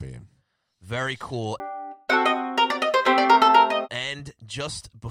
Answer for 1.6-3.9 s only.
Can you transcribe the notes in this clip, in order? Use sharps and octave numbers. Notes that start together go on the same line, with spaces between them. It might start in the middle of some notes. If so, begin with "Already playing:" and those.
Already playing: D4 G4
C4 F#4 A4 F#5
D#5
A#4
D5
D#5
C5
A3 C4 G4 C5
D5
A#4
A4
A#4
D#5